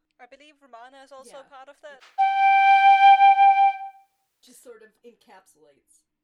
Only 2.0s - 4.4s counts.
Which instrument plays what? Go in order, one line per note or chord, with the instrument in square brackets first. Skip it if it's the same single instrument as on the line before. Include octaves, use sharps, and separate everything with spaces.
[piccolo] G5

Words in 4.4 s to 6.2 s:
just sort of encapsulates.